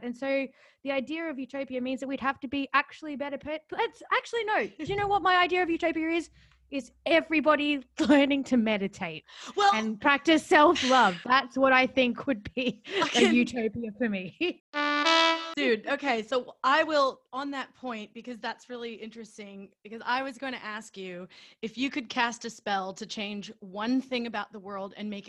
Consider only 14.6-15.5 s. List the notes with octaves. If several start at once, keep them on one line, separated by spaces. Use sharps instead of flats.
D4
E4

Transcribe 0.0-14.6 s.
And so the idea of utopia means that we'd have to be actually better. Per- let's actually no. Do you know what my idea of utopia is? Is everybody learning to meditate well and practice self love? That's what I think would be a utopia for me.